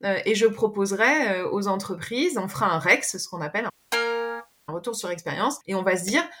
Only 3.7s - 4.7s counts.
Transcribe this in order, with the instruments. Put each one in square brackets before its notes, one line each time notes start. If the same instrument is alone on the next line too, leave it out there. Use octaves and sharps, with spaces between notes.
[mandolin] A#3 A#4 G#5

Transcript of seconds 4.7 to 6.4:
retour sur expérience, et on va se dire,